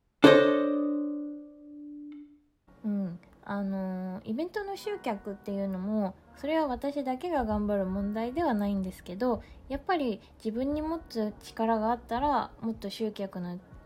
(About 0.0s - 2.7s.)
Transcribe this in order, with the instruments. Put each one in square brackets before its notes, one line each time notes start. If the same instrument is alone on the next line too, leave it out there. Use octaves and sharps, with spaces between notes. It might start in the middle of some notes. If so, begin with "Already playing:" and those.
[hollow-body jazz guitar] D4 A4 C5 C#5 D#5